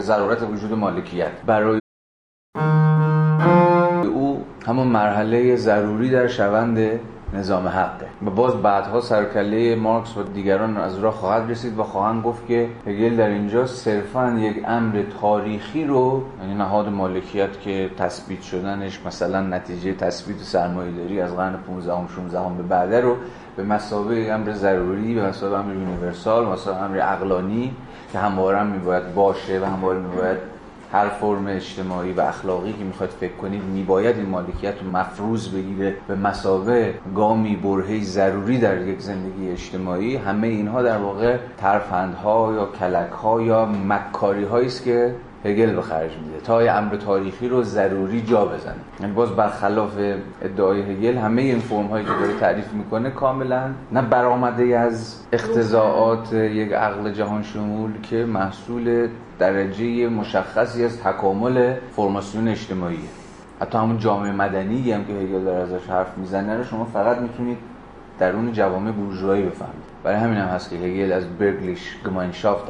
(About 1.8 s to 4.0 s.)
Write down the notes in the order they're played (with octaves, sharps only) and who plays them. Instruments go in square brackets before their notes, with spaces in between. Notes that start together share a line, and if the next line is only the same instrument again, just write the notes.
[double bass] D#3
D#3
F3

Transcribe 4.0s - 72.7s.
او همون مرحله ضروری در شدن نظام حقه. و باز بعدها سر و کله مارکس و دیگران از راه خواهد رسید و خواهند گفت که هگل در اینجا صرفا یک امر تاریخی رو یعنی نهاد مالکیت که تثبیت شدنش مثلا نتیجه تثبیت سرمایه‌داری از قرن 15 و 16 به بعده رو به مسابقه امر ضروری به مسابقه امر یونیورسال مسابقه امر عقلانی که همواره هم میباید باشه و همواره میباید هر فرم اجتماعی و اخلاقی که می‌خواد فکر کنید میباید این مالکیت رو مفروض بگیره به مسابه گامی برهی ضروری در یک زندگی اجتماعی. همه اینها در واقع ترفندها یا کلکها یا مکاری است که هگل به خرج میده. تا یه امر تاریخی رو ضروری جا بزنه. یعنی باز برخلاف ادعای هگل همه این فرم هایی که داره تعریف می‌کنه کاملا نه برآمده از اقتضاعات یک عقل جهان شمول که محصول درجه مشخصی از تکامل فرماسیون اجتماعیه. حتی همون جامعه مدنی هم که هگل داره ازش حرف می‌زنه رو شما فقط می‌تونید درون جوامع بورژوایی بفهمید. برای همین هم هست که هگل از برگلیش گماینشافت